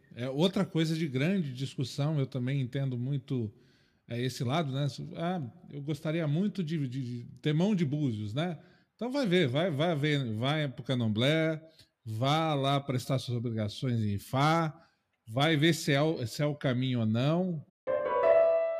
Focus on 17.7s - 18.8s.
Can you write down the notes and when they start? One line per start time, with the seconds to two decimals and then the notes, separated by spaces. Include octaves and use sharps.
17.87 C5 D5
18.05 B4 C#5
18.23 D5 E5